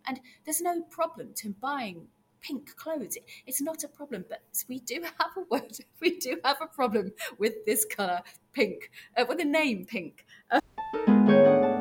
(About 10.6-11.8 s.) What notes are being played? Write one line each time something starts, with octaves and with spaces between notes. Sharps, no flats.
A5
D#4 A4 A#4
G#3 B3 F4
A2 D#3 G#4 C#5 G6
D4 F#5 D#6
A5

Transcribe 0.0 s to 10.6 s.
And there's no problem to him buying pink clothes. It's not a problem, but we do have a word. We do have a problem with this colour, pink, uh, with the name pink.